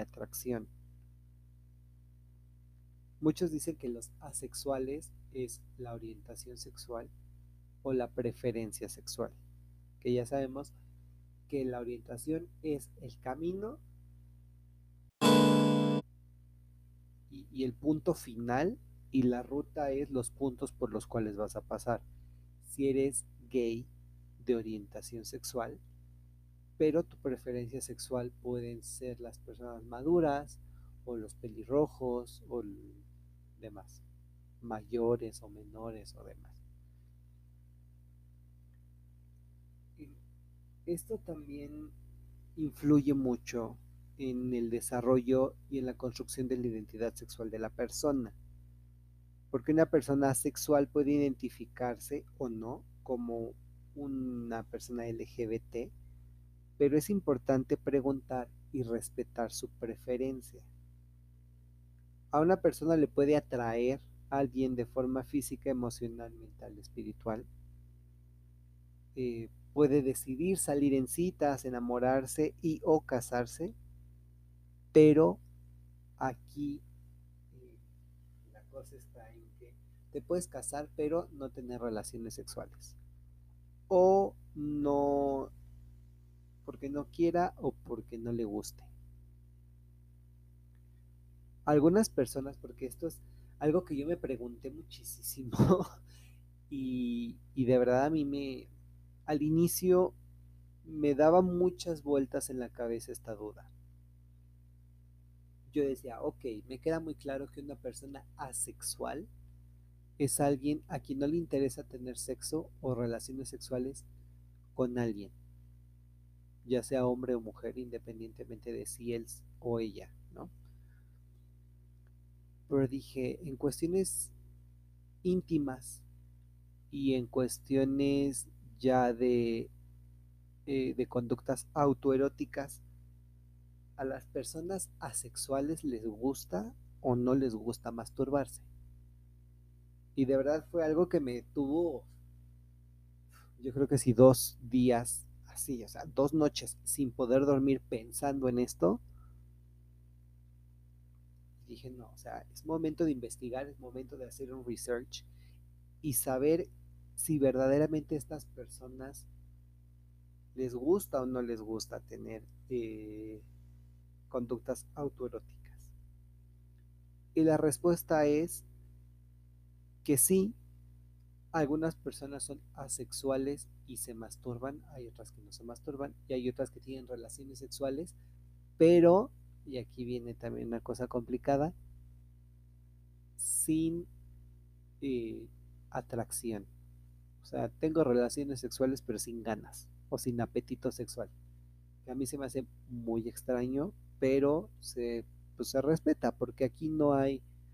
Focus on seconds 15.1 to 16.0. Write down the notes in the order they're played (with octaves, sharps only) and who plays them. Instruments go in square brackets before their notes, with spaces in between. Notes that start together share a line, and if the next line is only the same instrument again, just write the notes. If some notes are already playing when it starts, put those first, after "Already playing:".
[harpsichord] D3 G#3 A#3 A4 B4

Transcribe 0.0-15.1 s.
atracción. Muchos dicen que los asexuales es la orientación sexual o la preferencia sexual, que ya sabemos que la orientación es el camino